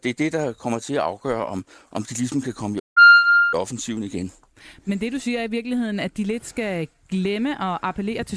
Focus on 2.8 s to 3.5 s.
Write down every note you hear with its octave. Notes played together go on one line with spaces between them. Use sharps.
F6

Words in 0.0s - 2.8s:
Det er det, der kommer til at afgøre, om, om de ligesom kan komme i